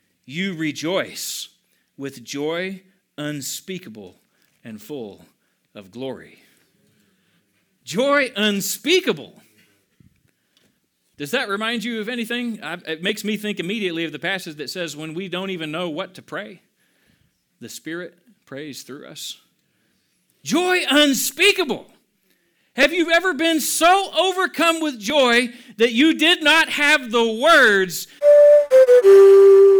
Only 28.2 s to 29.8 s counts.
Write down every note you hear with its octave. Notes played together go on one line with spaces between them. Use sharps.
D5
C5
B4
G4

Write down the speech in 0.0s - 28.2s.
you rejoice with joy unspeakable and full of glory. Joy unspeakable. Does that remind you of anything? It makes me think immediately of the passage that says, when we don't even know what to pray, the Spirit prays through us. Joy unspeakable. Have you ever been so overcome with joy that you did not have the words